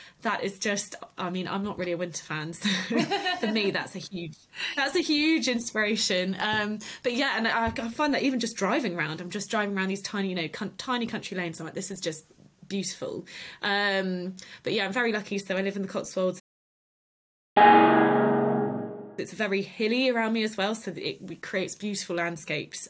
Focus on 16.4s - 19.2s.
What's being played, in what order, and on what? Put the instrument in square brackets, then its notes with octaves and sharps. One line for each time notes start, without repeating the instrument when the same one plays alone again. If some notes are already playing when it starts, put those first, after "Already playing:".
[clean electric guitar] C#2 A#2 G#4 D#5 G#5